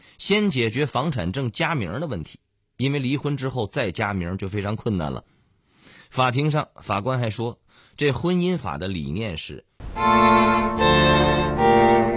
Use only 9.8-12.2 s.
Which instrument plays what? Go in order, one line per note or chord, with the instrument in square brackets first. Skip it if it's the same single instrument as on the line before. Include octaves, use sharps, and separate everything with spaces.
[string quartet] A#2 A3 F4 A4
D2 D3 F3 A4 C5
A#2 A3 G4 A#4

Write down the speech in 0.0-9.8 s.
先解决房产证加名的问题。因为离婚之后再加名就非常困难了。法庭上，法官还说，这婚姻法的理念是